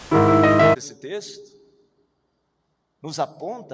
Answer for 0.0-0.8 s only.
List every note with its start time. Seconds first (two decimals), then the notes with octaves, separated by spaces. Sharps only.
0.11 G#2 D#3 E4
0.28 E4
0.43 D#5
0.59 D#3 E5